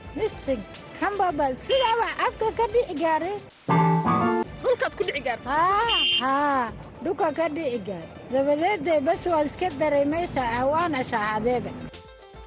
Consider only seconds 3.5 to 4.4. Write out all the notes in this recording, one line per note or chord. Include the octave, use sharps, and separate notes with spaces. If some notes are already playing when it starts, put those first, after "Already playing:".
D3 E3 D4 G4 A5
F2 A2 B3 E4 F#4 D5
A#3 F4 A4 F5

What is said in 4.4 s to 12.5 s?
Dhulkaad ku dhici gaarta haa dhulka ka dhici gaar dabadeedee bas waan iska dareemay waana shaacadeeba